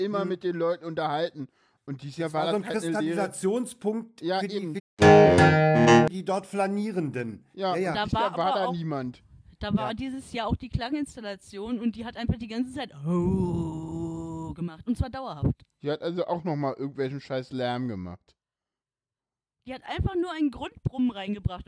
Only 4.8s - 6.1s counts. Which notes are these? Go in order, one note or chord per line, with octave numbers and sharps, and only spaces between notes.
G#2 D#3
F2
D#3
A#2
A#2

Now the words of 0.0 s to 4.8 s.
immer hm. mit den Leuten unterhalten. Und dieses Jahr das war, war das so ein halt Kristallisationspunkt ja, für, die, für,